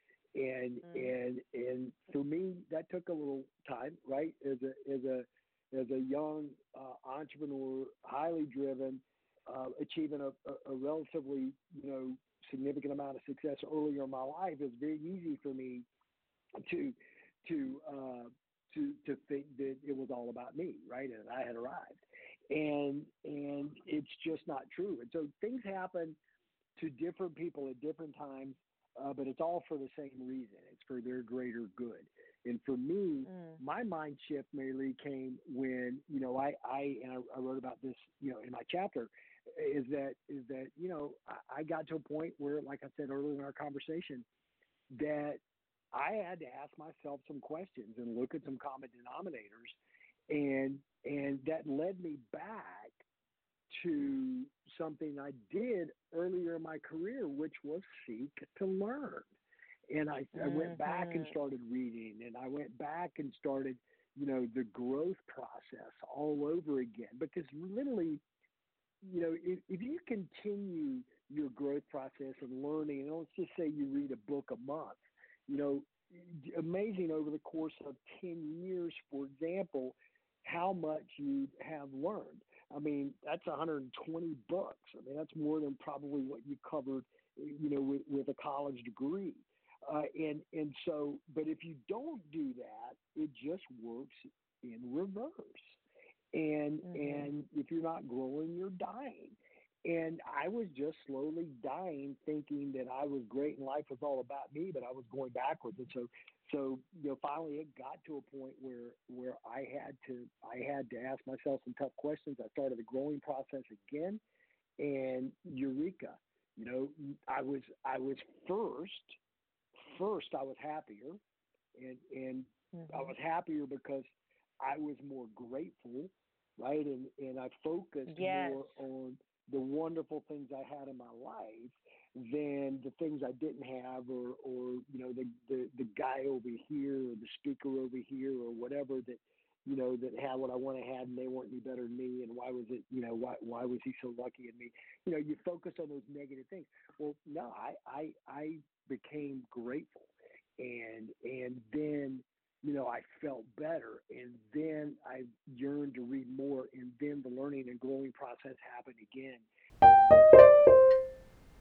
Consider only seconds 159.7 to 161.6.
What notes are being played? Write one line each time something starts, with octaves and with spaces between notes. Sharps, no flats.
G5
D#5
C5
D5
C5